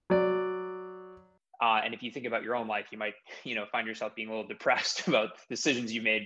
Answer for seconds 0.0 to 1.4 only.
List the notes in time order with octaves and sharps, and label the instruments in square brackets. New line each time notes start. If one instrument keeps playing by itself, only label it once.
[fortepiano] F#3 D5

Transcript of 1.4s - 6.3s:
uh, and if you think about your own life, you might, you know, find yourself being a little depressed about decisions you made.